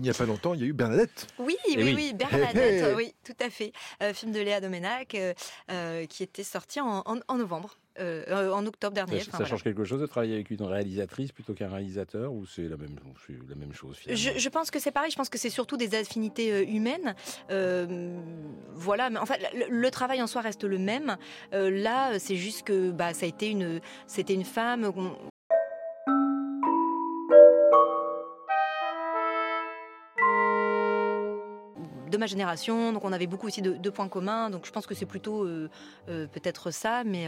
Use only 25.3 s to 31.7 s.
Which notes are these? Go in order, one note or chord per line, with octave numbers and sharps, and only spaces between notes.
C#5 E5
C#4 E6
E4 A#5 B5
E4 B4 D5
A#4 G5 C#6 D#6
D#5 G5
E4
A4
G#3 A#4 C6 B6